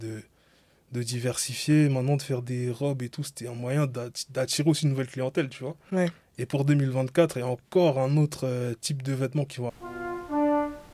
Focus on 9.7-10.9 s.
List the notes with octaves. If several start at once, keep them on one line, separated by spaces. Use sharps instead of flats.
B2 F4
D4